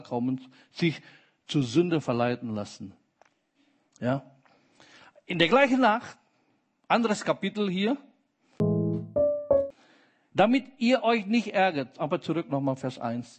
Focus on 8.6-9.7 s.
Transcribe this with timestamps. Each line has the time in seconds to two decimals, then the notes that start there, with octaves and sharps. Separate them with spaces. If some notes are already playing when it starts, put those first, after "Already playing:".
Already playing: A2 E3 G#3
9.16 D5
9.51 C#5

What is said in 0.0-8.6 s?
kommen, sich zu Sünde verleiten lassen. Ja. In der gleichen Nacht, anderes Kapitel hier,